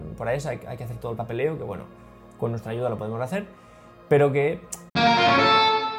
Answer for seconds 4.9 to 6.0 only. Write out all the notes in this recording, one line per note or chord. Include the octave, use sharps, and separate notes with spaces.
A#3
A#4
F4
C#4
A4